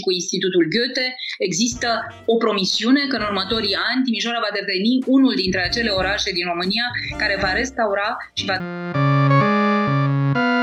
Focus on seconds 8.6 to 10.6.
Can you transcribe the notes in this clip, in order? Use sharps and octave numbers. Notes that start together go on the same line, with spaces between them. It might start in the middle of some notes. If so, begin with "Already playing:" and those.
Already playing: F3
C#3 D5
C#5
G#3 D5
C#3
B3 F5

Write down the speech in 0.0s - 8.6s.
cu Institutul Goethe, există o promisiune că în următorii ani Timișoara va deveni unul dintre acele orașe din România care va restaura și va